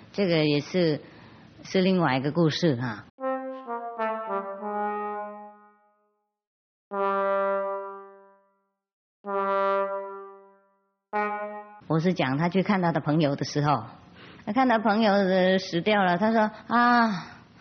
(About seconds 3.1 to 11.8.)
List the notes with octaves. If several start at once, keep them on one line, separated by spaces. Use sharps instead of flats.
C4
A#3
A3
G3
G#3
G3
G3
G#3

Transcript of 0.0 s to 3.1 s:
这个也是是另外一个故事哈。